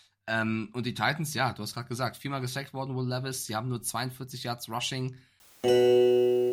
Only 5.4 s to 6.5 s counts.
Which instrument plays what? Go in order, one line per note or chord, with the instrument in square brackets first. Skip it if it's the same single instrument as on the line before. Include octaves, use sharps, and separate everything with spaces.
[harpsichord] B2 B4